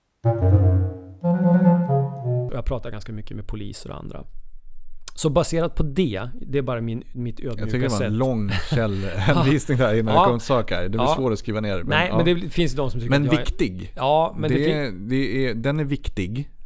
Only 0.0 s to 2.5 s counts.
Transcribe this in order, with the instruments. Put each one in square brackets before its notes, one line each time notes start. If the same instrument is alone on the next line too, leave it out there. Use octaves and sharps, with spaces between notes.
[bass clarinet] A#2
F#2
G#2
F#2
F3
F#3
F3
F#3
F3
C#3
B2